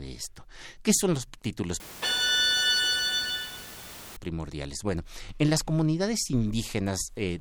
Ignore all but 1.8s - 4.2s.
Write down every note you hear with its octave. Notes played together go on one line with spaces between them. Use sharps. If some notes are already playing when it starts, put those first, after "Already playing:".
F#6 A6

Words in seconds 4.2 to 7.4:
primordiales? Bueno, en las comunidades indígenas eh,